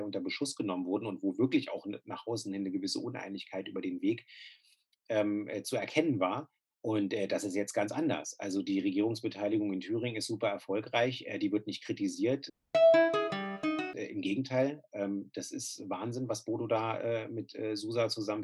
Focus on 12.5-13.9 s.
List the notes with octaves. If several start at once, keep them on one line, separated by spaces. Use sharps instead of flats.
E5
E4
G#4
G3
D#4
F#4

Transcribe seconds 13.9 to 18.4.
Äh, Im Gegenteil, ähm, das ist Wahnsinn, was Bodo da äh, mit äh, Susa zusammen